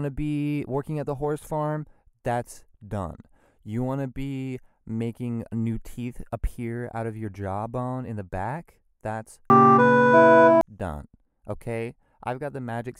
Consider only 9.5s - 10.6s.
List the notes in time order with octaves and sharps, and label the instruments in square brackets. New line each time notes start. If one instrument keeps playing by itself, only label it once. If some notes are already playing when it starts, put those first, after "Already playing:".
Already playing: [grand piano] A#2 C#3 [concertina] G4
[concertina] B4
E4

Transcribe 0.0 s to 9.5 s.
to be working at the horse farm? That's done. You want to be making new teeth appear out of your jawbone in the back? That's